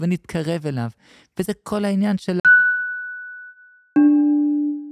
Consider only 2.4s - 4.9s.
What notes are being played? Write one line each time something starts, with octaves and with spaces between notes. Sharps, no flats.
F#6
D4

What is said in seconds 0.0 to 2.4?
ונתקרב אליו. וזה כל העניין של,